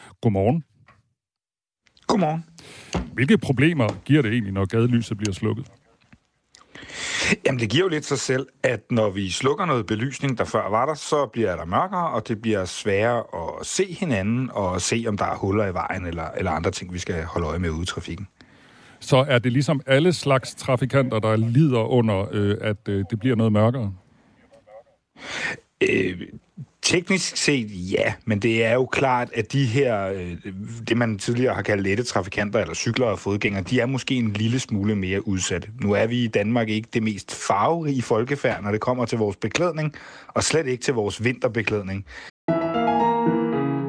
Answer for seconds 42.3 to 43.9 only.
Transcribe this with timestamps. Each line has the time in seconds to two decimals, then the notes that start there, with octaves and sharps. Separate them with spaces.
42.48 E3 E5
42.61 E5
42.74 A#3 F5
42.87 G#5
43.00 A#3 A#5
43.26 E3
43.52 C#3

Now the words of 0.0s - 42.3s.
Godmorgen. Godmorgen. Hvilke problemer giver det egentlig, når gadelyset bliver slukket? Jamen, det giver jo lidt sig selv, at når vi slukker noget belysning, der før var der, så bliver der mørkere, og det bliver sværere at se hinanden og se, om der er huller i vejen eller, eller andre ting, vi skal holde øje med ude i trafikken så er det ligesom alle slags trafikanter, der lider under, øh, at øh, det bliver noget mørkere? Øh, Teknisk set ja, men det er jo klart, at de her, øh, det man tidligere har kaldt lette trafikanter eller cykler og fodgængere, de er måske en lille smule mere udsatte. Nu er vi i Danmark ikke det mest farverige folkefærd, når det kommer til vores beklædning, og slet ikke til vores vinterbeklædning.